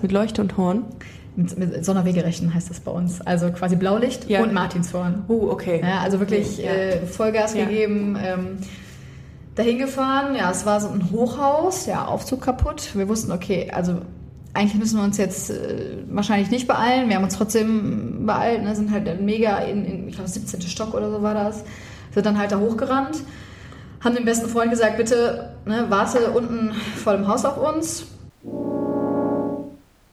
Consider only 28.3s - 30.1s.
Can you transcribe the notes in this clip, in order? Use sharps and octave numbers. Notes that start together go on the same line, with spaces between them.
E2 A#2 F3 G#3 C#4 D4